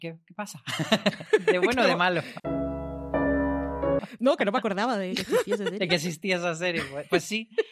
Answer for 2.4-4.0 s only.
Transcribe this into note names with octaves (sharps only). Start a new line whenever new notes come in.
C#2 C#3 E3 E5
C#2 C#3 E3 D5
C#3 E3 C#5